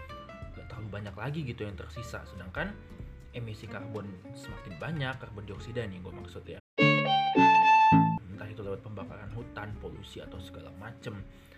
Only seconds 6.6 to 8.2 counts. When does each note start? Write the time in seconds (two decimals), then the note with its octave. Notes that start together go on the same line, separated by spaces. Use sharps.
6.78 D3 A3 D4 A4 C#5
7.07 G5
7.35 B2 F#3 C#4 F#4 A4 A5
7.64 A5
7.92 A2 E3 A3 C#4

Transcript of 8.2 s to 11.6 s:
Entah itu lewat pembakaran hutan polusi atau segala macem.